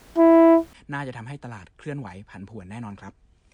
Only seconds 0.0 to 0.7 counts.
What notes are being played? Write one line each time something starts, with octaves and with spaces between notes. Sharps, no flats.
E4